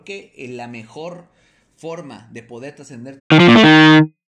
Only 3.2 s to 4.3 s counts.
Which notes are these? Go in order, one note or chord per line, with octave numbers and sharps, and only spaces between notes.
D#3
F3
A#2
A3
D#3